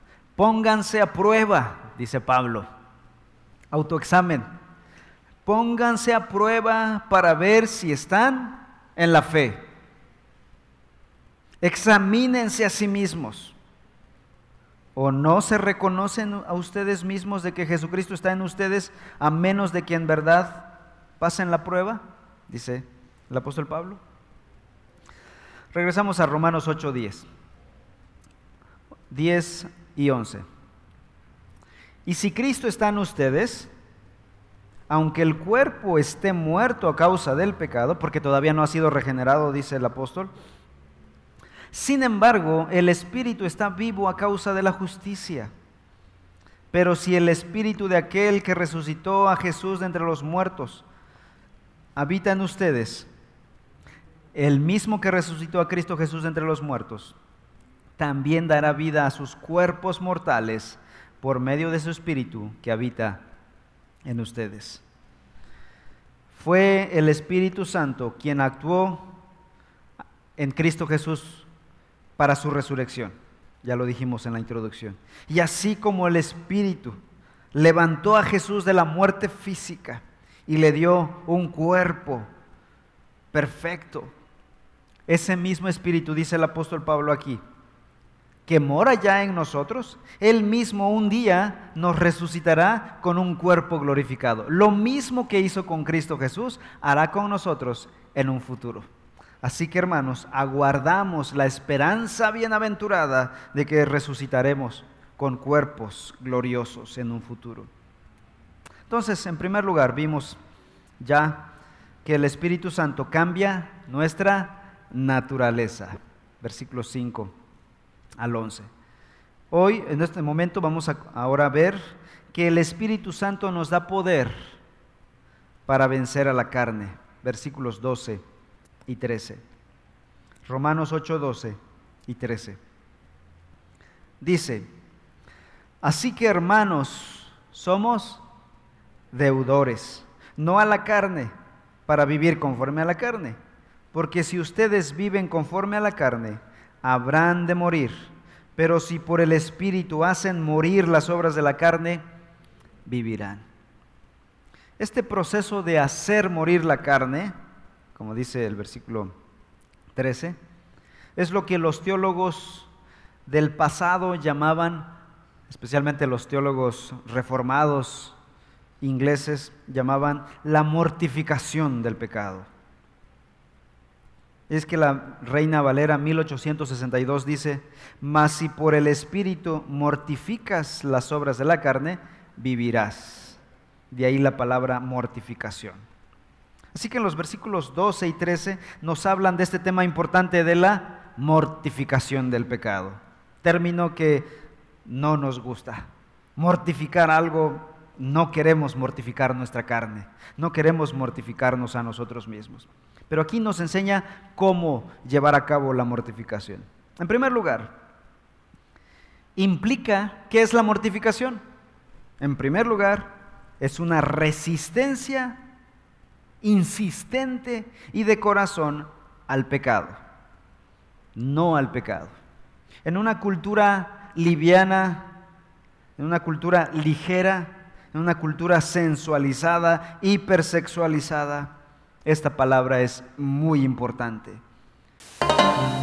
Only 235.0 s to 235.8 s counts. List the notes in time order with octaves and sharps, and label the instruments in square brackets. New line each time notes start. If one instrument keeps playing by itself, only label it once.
[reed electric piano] D2 [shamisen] F4
[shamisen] D#4
[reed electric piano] G3 [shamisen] D4 F4
[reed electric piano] C3